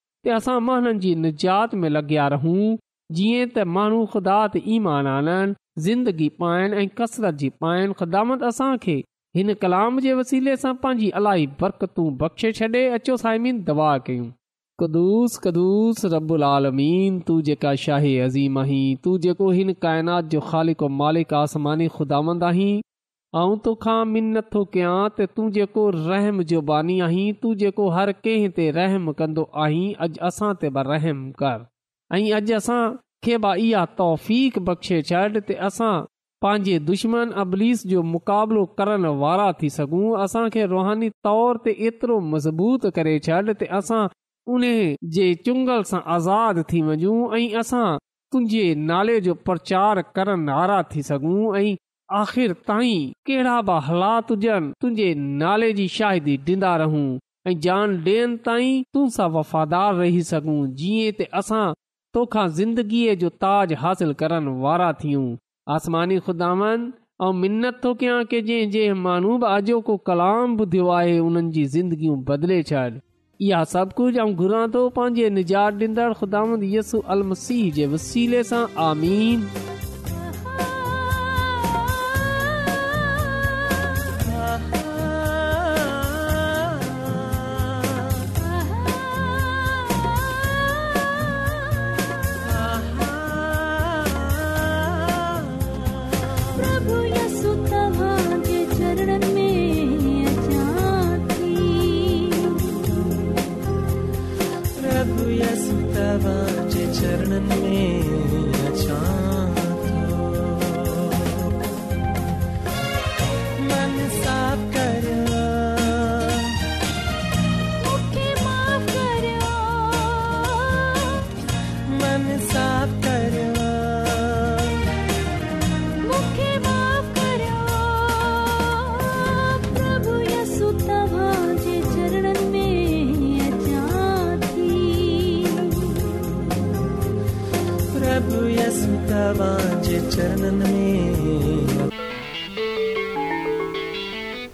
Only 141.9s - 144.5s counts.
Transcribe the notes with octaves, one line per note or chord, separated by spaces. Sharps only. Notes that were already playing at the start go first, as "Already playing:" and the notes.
Already playing: A3
B4
B2
D3
E3
G3
A3 A4
G3 A4
G3 G4
E3 D4
E4
A4
G4
E3 G4
G3
A3
B3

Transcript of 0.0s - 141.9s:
के असां महननि जी निजात में लॻिया रहूं जीअं त माण्हू ख़ुदा ते ईमान आननि ज़िंदगी पाइनि ऐं कसरत जी पाइनि ख़िदामत असांखे हिन कलाम जे वसीले सां पंहिंजी अलाई बरक़ू ब्शे छॾे अचो साइमीन दवा कयूं कदुूस कदुस रबुल आलमीन तूं जेका शाही अज़ीम आहीं तूं जेको हिन काइनात जो ख़ालिक मालिक आसमानी खुदांद आहीं आऊं तोखां मिनथ कयां त तूं जेको रहम जो बानी आहीं तू जेको हर कंहिं ते रहम कंदो आहीं अॼु असां ते बि रहम कर ऐं अॼु असांखे बि इहा तौफ़ बख़्शे छॾ ते असां पंहिंजे दुश्मन अबलीस जो मुक़ाबिलो करण वारा थी सघूं असां खे रुहानी तौर ते एतिरो मज़बूत करे छॾ ते असां उन जे चुंगल सां आज़ाद थी वञू ऐं असां तुंहिंजे नाले जो प्रचार करण वारा थी सघूं ऐं आख़िर ताईं कहिड़ा बि हालात हुजनि तुंहिंजे नाले जी शाहिदी डि॒ंदा रहूं ऐं जान डि॒यनि ताईं वफ़ादार रही सघूं जीअं तोखा ज़िंदगीअ जो ताज हासिल करण वारा थियूं आसमानी ख़ुदान ऐं मिनत थो कयां की जंहिं जंहिं माण्हू आजो को कलाम ॿुधियो आहे हुननि जी ज़िंदगियूं बदिले छॾ इहा सभु कुझु घुरां थो पंहिंजे निजात ख़ुदा जे वसीले सां आमीन